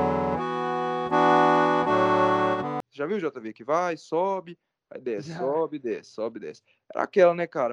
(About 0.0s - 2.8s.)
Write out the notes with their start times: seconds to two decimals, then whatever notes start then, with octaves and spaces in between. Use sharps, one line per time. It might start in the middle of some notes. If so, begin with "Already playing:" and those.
Already playing: E2 D3 F#3
0.34 E3 B3 F#4
1.10 E3 B3 D4 F#4
1.85 A2 F#3 A3 D4 F#4
2.61 D3 B3